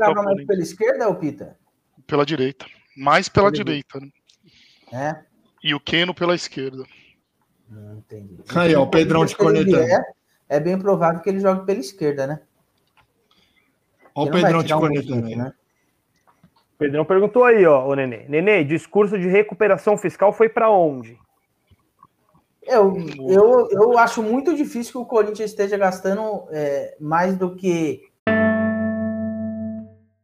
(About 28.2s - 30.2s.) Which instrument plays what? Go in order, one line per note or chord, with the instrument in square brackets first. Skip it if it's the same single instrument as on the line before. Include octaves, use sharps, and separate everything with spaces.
[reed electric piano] G2 A3 E5 A6